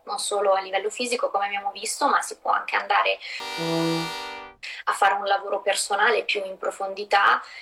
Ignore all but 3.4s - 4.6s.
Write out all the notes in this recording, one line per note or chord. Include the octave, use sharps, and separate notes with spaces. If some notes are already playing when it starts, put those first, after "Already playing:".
Already playing: B3 D4 G4 A#4
E3